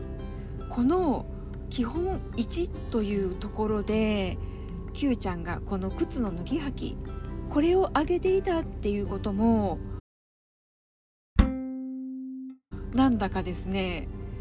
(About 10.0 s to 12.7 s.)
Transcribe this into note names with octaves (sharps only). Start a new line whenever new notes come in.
C4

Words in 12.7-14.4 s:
なんだかですね